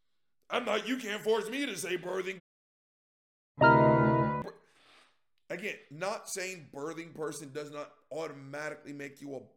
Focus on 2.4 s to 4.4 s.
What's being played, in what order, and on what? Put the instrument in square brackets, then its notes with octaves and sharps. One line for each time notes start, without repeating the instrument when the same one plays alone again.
[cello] D2 B4 [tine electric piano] C3 E4 A#4 [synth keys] D#5 A#5 F6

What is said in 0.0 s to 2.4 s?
I'm not, you can't force me to say birthing.